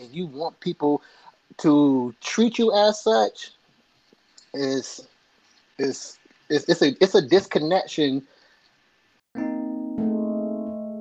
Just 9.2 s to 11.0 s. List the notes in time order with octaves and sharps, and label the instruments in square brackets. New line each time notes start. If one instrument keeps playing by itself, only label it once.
[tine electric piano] A#3 C4 D#4
[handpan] G#3 A3